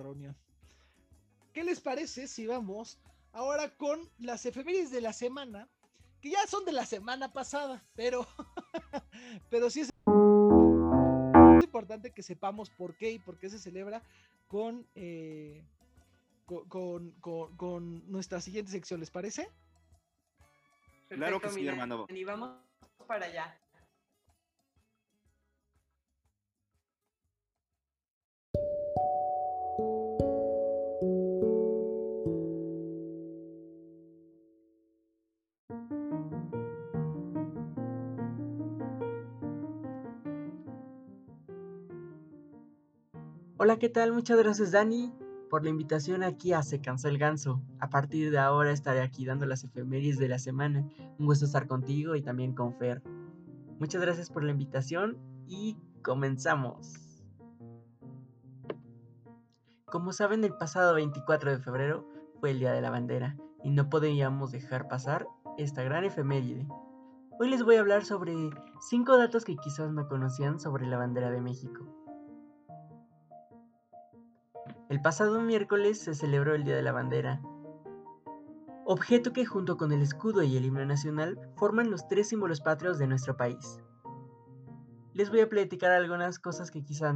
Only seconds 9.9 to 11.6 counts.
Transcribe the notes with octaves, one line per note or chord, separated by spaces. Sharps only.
G#3
E2
C3
E2